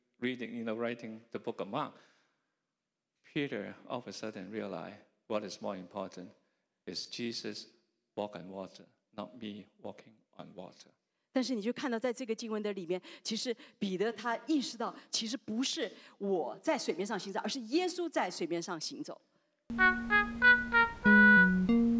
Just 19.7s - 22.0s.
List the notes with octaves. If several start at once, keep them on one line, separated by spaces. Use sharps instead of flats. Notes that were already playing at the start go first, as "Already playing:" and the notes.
Already playing: A#3
F#4
G#4
B4
A#4
G#3 B4
F#3
A#3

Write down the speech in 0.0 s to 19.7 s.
reading, you know, writing the book of Mark, Peter all of a sudden realized what is more important is Jesus walk on water, not me walking on water. 但是你就看到，在这个经文的里面，其实彼得他意识到，其实不是我在水面上行走，而是耶稣在水面上行走。